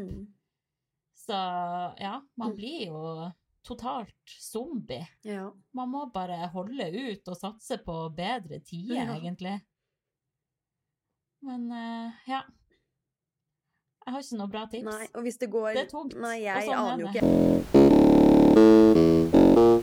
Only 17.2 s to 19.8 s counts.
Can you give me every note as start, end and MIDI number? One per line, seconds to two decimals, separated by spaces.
17.21 17.57 29
17.74 17.88 37
17.90 18.51 26
18.56 18.91 45
18.95 19.25 40
19.33 19.51 30
19.56 19.75 46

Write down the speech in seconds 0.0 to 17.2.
Mm. Så ja, man Mm. blir jo totalt zombie. Ja. Man må bare holde ut og satse på bedre tider, Ja. egentlig. Men eh, ja. Jeg har ikke noe bra tips. Nei, og hvis det går Det er tungt, Nei, jeg sånn er aner jo ikke,